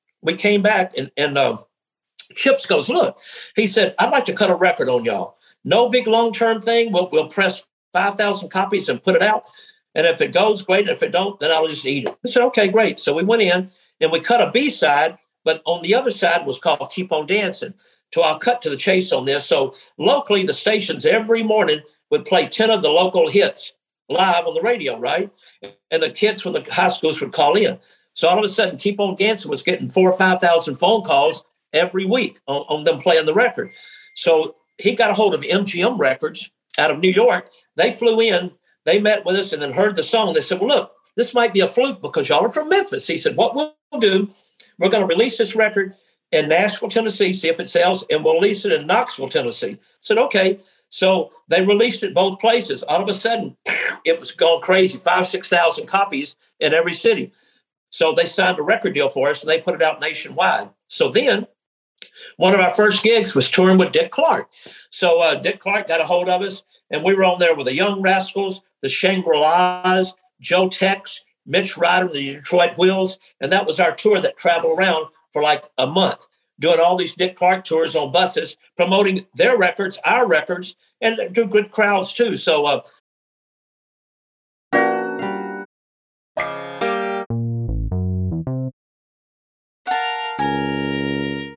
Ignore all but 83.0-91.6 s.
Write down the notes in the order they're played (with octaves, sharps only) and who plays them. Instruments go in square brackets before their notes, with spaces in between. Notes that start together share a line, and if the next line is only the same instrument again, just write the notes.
[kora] F3 A#3 D4 [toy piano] C#4 B4 D5 [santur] F#4 [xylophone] A#4
[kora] G3 F5
[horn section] C#3 F3 [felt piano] D#5 D6 C7
[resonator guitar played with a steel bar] G3 A#3 [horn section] G4
[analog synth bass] A#2
A1
F#2
E2
C3
[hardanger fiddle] A#4 F5 [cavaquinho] F#5 A5
[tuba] C#2 [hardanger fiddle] A#4 [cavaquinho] G#5